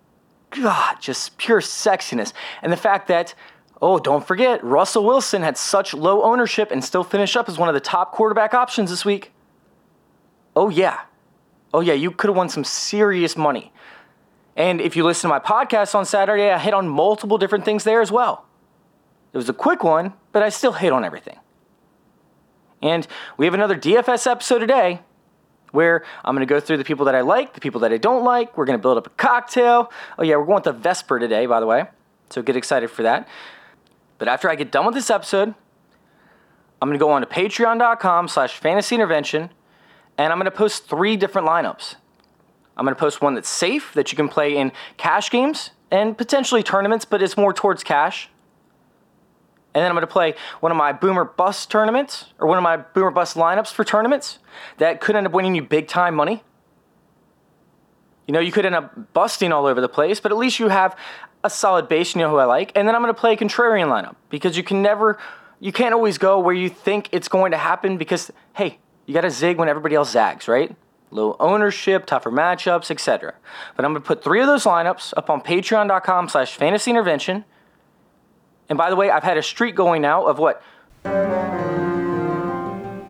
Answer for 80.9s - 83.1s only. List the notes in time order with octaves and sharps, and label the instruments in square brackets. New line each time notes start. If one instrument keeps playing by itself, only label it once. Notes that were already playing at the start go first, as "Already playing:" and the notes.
[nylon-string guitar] F#2 [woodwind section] G3
[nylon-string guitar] G#3
[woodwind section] F#3
[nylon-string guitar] F#2
[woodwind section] F3
[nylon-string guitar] D#3
F#2
F#2
D#3
F#2
C4
G3
G3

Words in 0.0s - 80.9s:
God, just pure sexiness. And the fact that, oh, don't forget, Russell Wilson had such low ownership and still finished up as one of the top quarterback options this week. Oh, yeah. Oh, yeah, you could have won some serious money. And if you listen to my podcast on Saturday, I hit on multiple different things there as well. It was a quick one, but I still hit on everything. And we have another DFS episode today where I'm going to go through the people that I like, the people that I don't like. We're going to build up a cocktail. Oh, yeah, we're going with the Vesper today, by the way. So get excited for that. But after I get done with this episode, I'm going to go on to patreon.com slash fantasy intervention and I'm going to post three different lineups. I'm going to post one that's safe, that you can play in cash games and potentially tournaments, but it's more towards cash. And then I'm going to play one of my Boomer Bust tournaments or one of my Boomer Bust lineups for tournaments that could end up winning you big time money. You know, you could end up busting all over the place, but at least you have a solid base. You know who I like. And then I'm going to play a contrarian lineup because you can never, you can't always go where you think it's going to happen because, hey, you got to zig when everybody else zags, right? Low ownership, tougher matchups, etc. But I'm going to put three of those lineups up on patreon.com slash fantasy intervention. And by the way, I've had a streak going now of what,